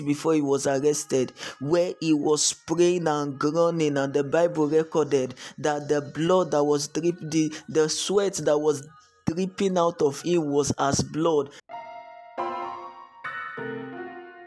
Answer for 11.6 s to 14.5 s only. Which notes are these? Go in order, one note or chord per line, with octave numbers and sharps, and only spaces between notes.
E5 F5 A#5
F4 C5 G5 B5 C6 E6
A#5 C#6
D#6 E6 F#6 A6 A#6 C#7
C3 A3 A#4 F#6
F4 F#4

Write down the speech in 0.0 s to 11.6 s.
before he was arrested, where he was praying and groaning, and the Bible recorded that the blood that was dripping, the, the sweat that was dripping out of him was as blood.